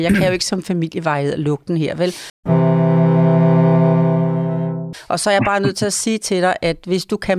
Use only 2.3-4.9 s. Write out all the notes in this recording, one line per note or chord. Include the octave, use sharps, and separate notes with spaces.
C3 E3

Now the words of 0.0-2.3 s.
Jeg kan jo ikke som familievejleder lukke den her, vel?